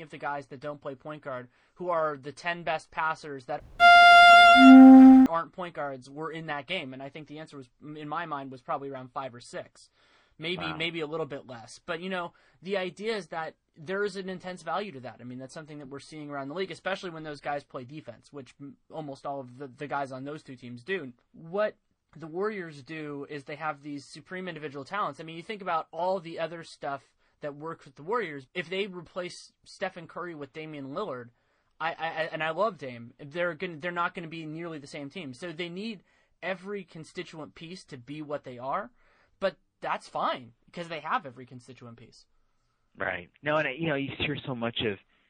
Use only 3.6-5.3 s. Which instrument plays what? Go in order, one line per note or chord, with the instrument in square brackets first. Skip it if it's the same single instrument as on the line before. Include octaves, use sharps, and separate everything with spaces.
[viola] F5
[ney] C4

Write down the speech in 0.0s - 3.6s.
of the guys that don't play point guard, who are the 10 best passers that